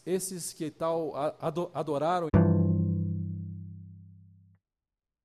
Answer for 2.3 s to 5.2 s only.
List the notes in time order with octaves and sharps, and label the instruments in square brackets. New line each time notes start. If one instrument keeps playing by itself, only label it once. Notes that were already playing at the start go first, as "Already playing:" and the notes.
[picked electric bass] G2 E3 F3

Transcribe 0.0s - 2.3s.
esses que tal adoraram